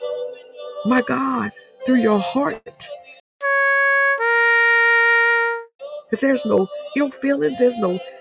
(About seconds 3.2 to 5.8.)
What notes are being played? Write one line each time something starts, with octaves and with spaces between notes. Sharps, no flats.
C#5
A#4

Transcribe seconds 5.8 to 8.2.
That there's no ill feelings, there's no